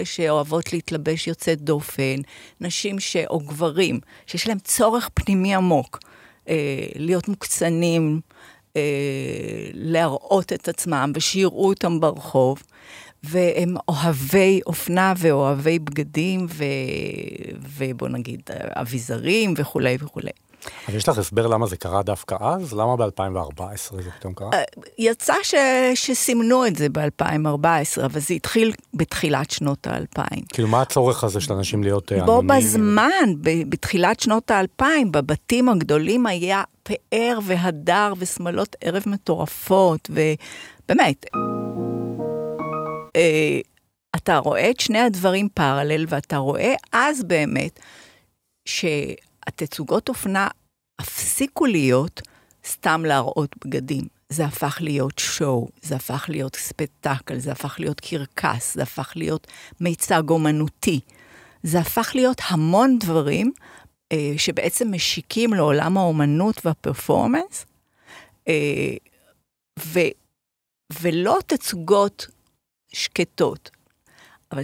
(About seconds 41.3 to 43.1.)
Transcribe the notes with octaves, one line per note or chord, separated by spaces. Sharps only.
A#2 F3 G#3 C4 D#6
A#2 F3 G#3 C4
D#3 A#3 D#4
D#3 A#3 D#4 C#6
D#6
C#6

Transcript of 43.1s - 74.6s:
אה, אתה רואה את שני הדברים פרלל, ואתה רואה אז באמת שהתצוגות אופנה הפסיקו להיות סתם להראות בגדים. זה הפך להיות שואו, זה הפך להיות ספקטקל, זה הפך להיות קרקס, זה הפך להיות מיצג אומנותי. זה הפך להיות המון דברים אה, שבעצם משיקים לעולם האומנות והפרפורמנס, אה, ו, ולא תצוגות שקטות. אבל